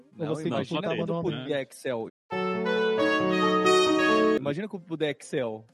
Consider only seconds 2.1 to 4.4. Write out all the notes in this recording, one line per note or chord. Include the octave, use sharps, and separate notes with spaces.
F#3 A4
A3
B4
A4
D#4 C#5
F#3
D#5
A4
F#4 D#5
D#4
C#5
A3